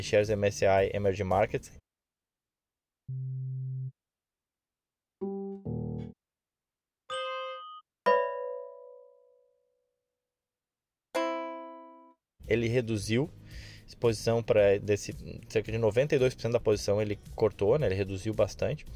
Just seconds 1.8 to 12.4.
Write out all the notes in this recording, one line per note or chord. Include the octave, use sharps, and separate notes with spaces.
C3
G3
D#1
C5 D#6 F#7 G7
B4 C#5 D5 E5 B5
C4 E4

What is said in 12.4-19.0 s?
Ele reduziu exposição para desse cerca de 92% da posição ele cortou, né, ele reduziu bastante.